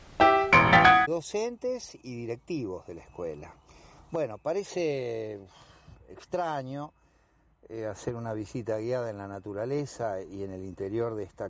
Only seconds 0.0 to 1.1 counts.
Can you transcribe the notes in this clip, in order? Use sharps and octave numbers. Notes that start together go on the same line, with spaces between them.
G4 E5
E1 A1 C6 C#7 D7
A1 F5 G5 A6 B6
F#5 D#6 G#6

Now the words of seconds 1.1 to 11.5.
docentes y directivos de la escuela. Bueno, parece extraño eh, hacer una visita guiada en la naturaleza y en el interior de esta